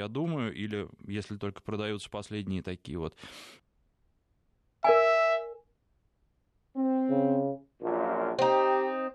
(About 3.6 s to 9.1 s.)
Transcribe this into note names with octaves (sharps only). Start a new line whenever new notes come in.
A#4 D5 E5 G#5
C4
C#3
A#1 F#2 A#2
C4 D#4 G4